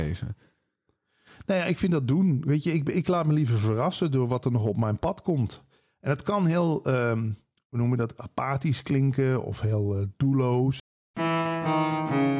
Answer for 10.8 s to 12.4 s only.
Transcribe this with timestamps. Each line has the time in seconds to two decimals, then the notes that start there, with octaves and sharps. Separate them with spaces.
11.18 E3
11.63 D#3
12.08 C#3